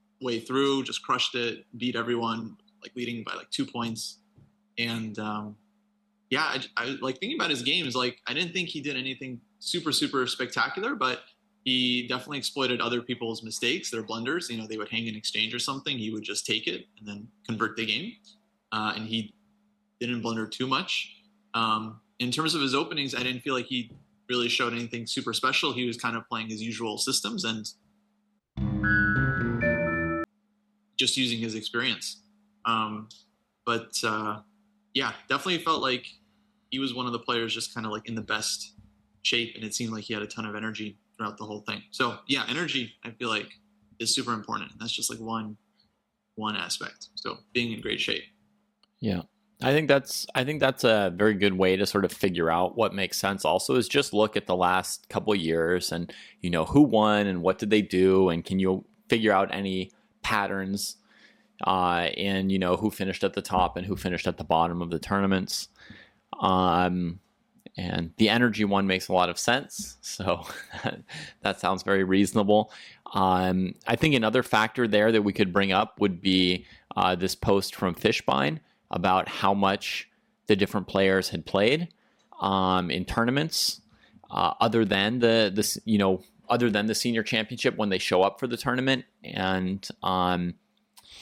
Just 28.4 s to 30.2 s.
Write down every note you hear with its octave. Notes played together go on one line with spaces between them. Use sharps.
C2 G#2
E6 F#6 G#6
E1 C2 C3
F2 A#2
E2 D5 A6 D7
E4 E6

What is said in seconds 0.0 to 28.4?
way through, just crushed it, beat everyone, like leading by like two points. And um, yeah, I, I like thinking about his games. Like I didn't think he did anything super super spectacular, but he definitely exploited other people's mistakes, their blunders. You know, they would hang an exchange or something. He would just take it and then convert the game. Uh, and he didn't blunder too much. Um, in terms of his openings, I didn't feel like he really showed anything super special. He was kind of playing his usual systems and